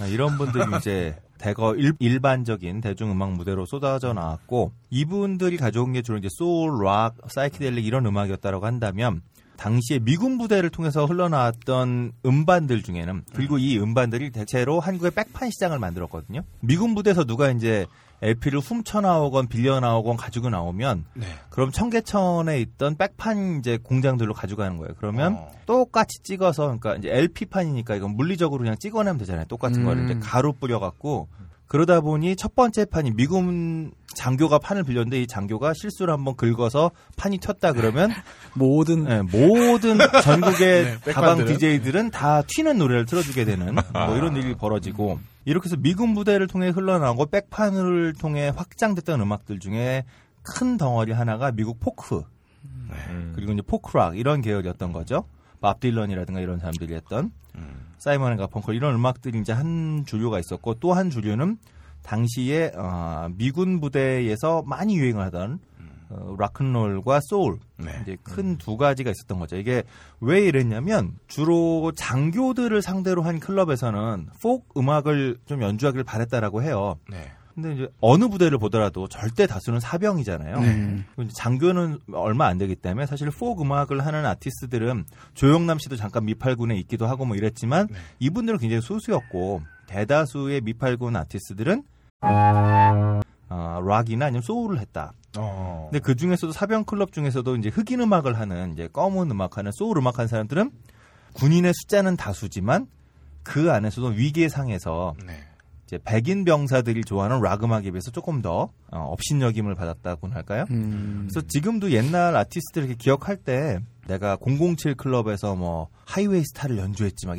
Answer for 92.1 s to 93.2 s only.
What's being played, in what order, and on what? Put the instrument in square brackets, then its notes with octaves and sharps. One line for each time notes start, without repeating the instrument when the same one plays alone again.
[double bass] G#2 [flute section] G#5
[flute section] G#5
A5